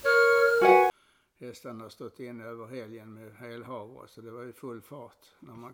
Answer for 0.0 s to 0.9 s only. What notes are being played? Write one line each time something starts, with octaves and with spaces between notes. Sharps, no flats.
A#4 C#5 F6
F#4 B4 F#5 G#5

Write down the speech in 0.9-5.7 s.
hästarna stått inne över helgen med helhavre så det var ju full fart när man